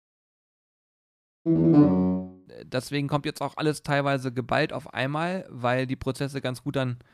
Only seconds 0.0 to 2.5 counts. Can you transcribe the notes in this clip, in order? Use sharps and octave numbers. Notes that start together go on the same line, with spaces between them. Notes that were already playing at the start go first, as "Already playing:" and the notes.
E3
E2
E3
D3
F#2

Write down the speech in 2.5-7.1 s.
deswegen kommt jetzt auch alles teilweise geballt auf einmal, weil die Prozesse ganz gut dann